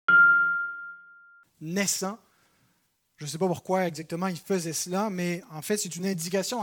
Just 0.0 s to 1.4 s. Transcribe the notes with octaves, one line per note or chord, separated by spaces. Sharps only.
F6